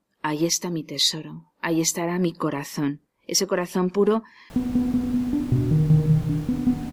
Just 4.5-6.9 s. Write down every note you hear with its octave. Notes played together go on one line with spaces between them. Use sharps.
B3
B3
B3
B3
D4
B2
D#3
D#3
D#3
D4
B3
B3